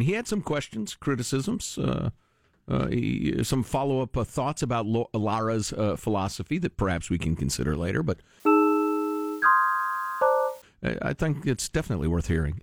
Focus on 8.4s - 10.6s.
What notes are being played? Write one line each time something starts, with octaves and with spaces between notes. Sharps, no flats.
D#4 G#4 A5 E6 E7
C6 D6 D#6 F6 G6 G#6
C5 D5 A5 A#5 D6 F#6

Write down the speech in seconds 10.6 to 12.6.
uh, I think it's definitely worth hearing.